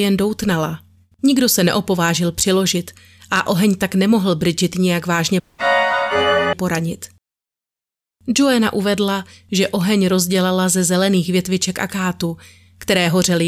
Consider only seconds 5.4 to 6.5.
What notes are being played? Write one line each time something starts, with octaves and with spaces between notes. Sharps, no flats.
C#5 D#5 F5 F#5 A#5 B5
F2 G#4 D5 F#6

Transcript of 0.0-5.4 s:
jen doutnala. Nikdo se neopovážil přiložit a oheň tak nemohl Bridget nijak vážně